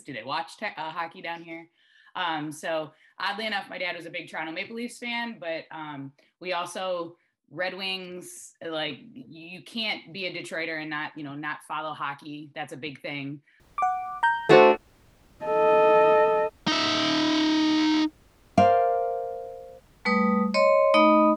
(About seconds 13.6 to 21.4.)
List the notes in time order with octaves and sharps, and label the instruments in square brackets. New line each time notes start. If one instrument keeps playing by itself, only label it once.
[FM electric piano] F#5 D6
A#5 G6
[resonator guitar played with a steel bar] A3 D4 F#4 [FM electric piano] A4 C5
[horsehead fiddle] A4 D#5
[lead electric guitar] D#4 E5
[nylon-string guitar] A#4 C5 D5 F5
[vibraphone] G3 A3 B4 D#6
C#5 D#5 C6
A3 D#4 D#5 B5 D#6